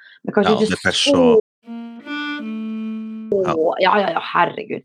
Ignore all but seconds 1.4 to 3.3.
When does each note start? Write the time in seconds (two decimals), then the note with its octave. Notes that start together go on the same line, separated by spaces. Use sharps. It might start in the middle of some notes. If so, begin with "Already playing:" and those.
1.65 A#3
2.03 D4
2.43 A3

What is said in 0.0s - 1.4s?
Men kanskje Ja, ikke så